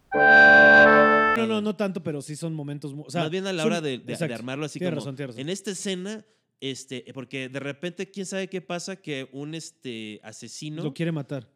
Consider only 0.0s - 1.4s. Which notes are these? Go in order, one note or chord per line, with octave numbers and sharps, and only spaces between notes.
D2 D3 A3 G5
A4